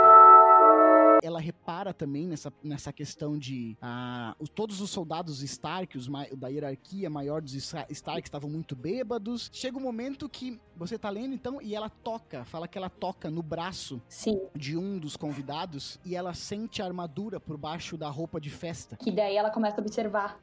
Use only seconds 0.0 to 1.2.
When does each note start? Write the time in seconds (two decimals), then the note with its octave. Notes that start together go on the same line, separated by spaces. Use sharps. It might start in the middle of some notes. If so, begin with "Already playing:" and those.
Already playing: F#4 A4 E5
0.59 D#4 A4 C#5 E5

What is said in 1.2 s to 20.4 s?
ela repara também nessa, nessa questão de ah, os- todos os soldados Stark, os da hierarquia maior dos Stark estavam muito bêbados. Chega um momento que você tá lendo então e ela toca, fala que ela toca no braço Sim. de um dos convidados e ela sente a armadura por baixo da roupa de festa. Que daí ela começa a observar